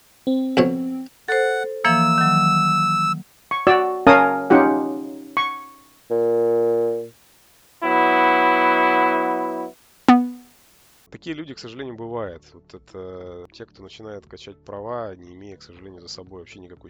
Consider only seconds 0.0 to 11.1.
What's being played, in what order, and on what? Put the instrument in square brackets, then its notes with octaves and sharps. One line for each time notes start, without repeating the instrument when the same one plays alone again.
[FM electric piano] C4
[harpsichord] F2 B2 C#5
[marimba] A4 C5 [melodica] F#5
[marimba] E3 F3 A#3 [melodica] E6
[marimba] D#3 F#3
[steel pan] C#6
F#4 D5 E6
C#4 A#4 F5 G#5 A5 D#6
C#4 D#4 F4 G4 F#5
C#6
[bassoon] A#2
[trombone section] F#3 B3 E4
[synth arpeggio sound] B3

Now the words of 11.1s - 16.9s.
Такие люди, к сожалению, бывают. Вот это те, кто начинает качать права, не имея, к сожалению, за собой вообще никакой